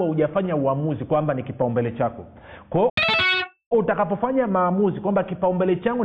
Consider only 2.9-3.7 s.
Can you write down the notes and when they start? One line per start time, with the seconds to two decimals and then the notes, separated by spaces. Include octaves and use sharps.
2.98 D#5
3.03 E5
3.08 A4
3.14 E5
3.19 F#4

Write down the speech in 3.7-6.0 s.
utakapofanya maamuzi kwamba kipaumbele changu